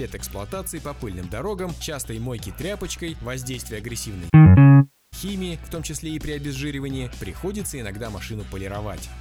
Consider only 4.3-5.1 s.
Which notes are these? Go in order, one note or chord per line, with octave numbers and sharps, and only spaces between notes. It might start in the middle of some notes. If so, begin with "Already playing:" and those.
D#3
F#2
C#3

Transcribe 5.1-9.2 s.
химии, в том числе и при обезжиривании, приходится иногда машину полировать.